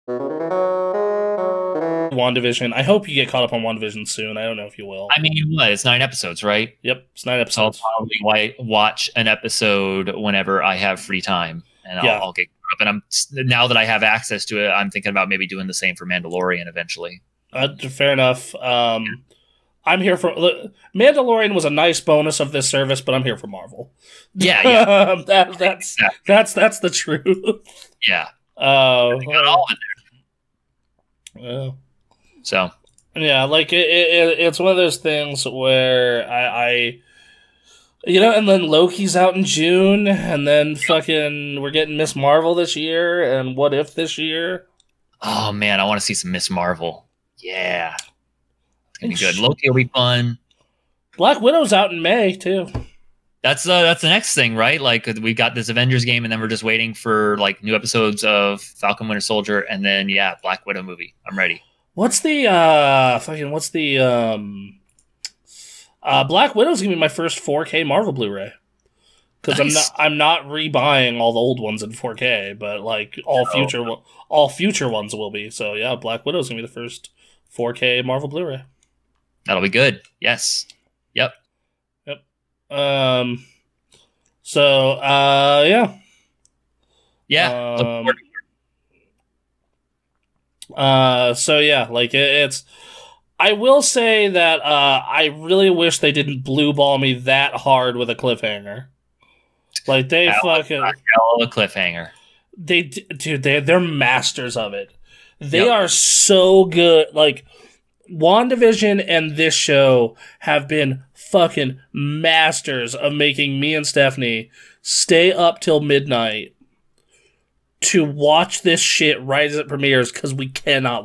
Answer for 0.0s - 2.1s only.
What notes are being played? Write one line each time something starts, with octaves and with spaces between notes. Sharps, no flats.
B2
C#3
D#3
E3
F#3
G#3
F#3
D#3
E3